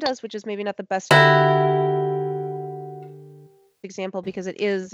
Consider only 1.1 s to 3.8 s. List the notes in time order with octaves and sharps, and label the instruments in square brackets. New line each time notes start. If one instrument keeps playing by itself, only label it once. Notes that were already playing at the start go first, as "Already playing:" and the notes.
[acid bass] D3 [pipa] E4 [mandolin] F#4 [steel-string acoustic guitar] G4 A#4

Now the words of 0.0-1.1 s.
does, which is maybe not the best